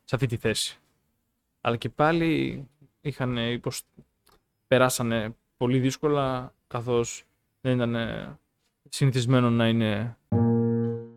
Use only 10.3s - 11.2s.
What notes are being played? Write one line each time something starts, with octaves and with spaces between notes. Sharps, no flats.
A#2 A#3